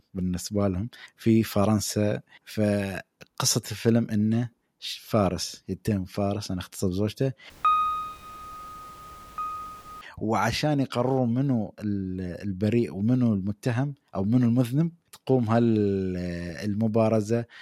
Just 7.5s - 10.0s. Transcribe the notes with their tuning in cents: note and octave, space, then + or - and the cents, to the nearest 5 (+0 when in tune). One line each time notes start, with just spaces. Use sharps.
D#6 +5
D#6 +5